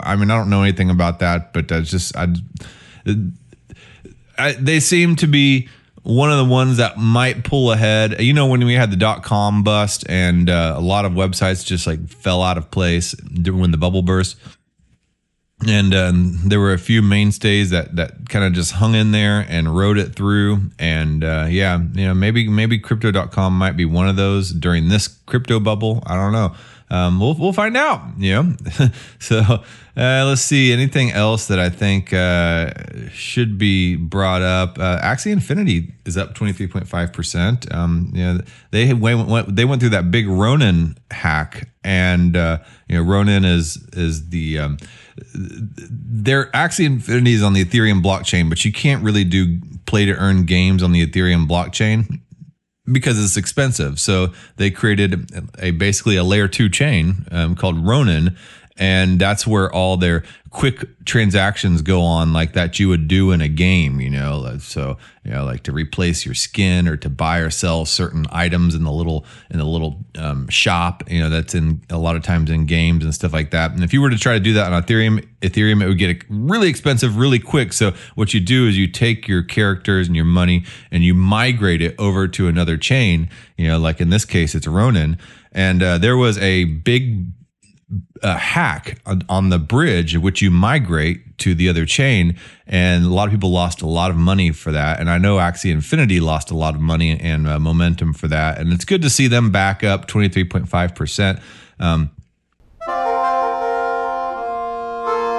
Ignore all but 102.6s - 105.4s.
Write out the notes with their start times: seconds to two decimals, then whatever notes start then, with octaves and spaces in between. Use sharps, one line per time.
102.81 E5
102.87 C4 F4 D5
103.05 A#4
103.23 C5
103.42 A#4
103.60 A#4
104.33 A#3 F4
105.06 A4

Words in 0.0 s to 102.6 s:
I mean, I don't know anything about that, but it's just, I, I, they seem to be one of the ones that might pull ahead. You know, when we had the dot com bust and uh, a lot of websites just like fell out of place when the bubble burst and um, there were a few mainstays that that kind of just hung in there and rode it through and uh, yeah you know maybe maybe crypto.com might be one of those during this crypto bubble i don't know Um, we'll we'll find out. You know, so uh, let's see anything else that I think uh, should be brought up. Uh, Axie Infinity is up twenty three point five percent. Um, you know, they went, went they went through that big Ronin hack, and uh, you know Ronin is is the their Axie Infinity is on the Ethereum blockchain, but you can't really do play to earn games on the Ethereum blockchain because it's expensive. So they created a basically a layer two chain um, called Ronin, and that's where all their quick transactions go on like that you would do in a game you know? So you know like to replace your skin or to buy or sell certain items in the little in the little um, shop you know that's in a lot of times in games and stuff like that. And if you were to try to do that on ethereum ethereum it would get really expensive really quick. So what you do is you take your characters and your money and you migrate it over to another chain you know like in this case it's ronin. And uh, there was a big a hack on, on, the bridge which you migrate to the other chain and a lot of people lost a lot of money for that and i know axie infinity lost a lot of money and uh, momentum for that and it's good to see them back up 23.5% um,